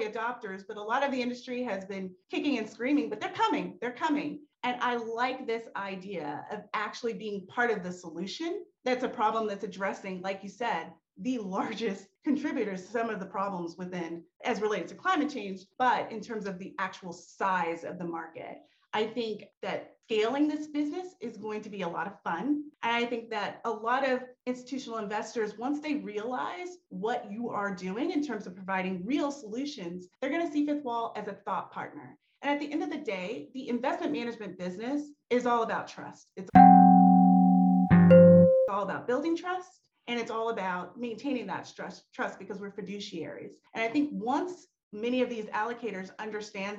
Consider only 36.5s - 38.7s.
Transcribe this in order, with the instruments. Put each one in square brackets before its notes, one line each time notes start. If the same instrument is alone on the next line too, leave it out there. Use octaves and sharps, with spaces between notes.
[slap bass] F#3 C4 [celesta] F#5 G5
[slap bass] G2 F3
[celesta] C5